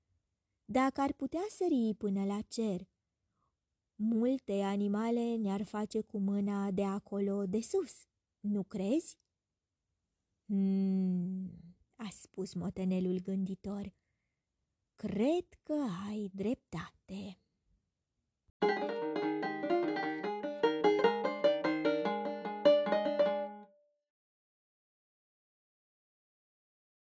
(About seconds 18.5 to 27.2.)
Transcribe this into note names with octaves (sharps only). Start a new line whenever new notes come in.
G#3 G#4
G4
D4 G#4
A#4
D#3
G#4
D#3
G#3 G4
D4
F4
D#3
G#4
G4
D#3
G#3 G#4
D4
D#3 A#4
D#3 G#4
C5
G#3 A#4
D4 C5
D#3 D5
D#3 C5
D4 A#4
G#3
D4
G#3
D4 D5
G#3
D#5
D4
D5
G#3